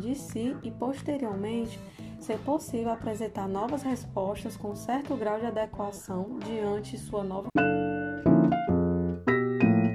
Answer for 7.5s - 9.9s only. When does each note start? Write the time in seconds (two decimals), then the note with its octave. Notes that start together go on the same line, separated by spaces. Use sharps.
7.55 F#1 D4 A4 F5 F#6 E7
8.26 D3 F3 A#3 C#4 D#4 E4
8.52 F5
8.67 F2 G#4
9.27 B2 G4 E6 A#6 B6
9.60 A2 F3 A#3 D#7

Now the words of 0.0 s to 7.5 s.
de si e posteriormente ser possível apresentar novas respostas com certo grau de adequação diante sua nova